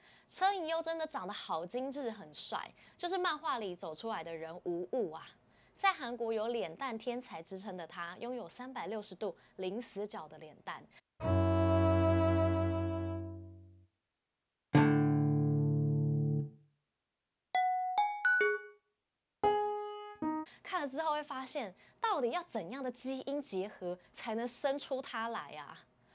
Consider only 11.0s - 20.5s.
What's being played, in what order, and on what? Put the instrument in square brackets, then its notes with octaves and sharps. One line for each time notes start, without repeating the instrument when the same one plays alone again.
[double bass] F#2 E4
[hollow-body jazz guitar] A2 D3
[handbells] F#5
G#5
F#6
G#4
[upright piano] G#4
D#4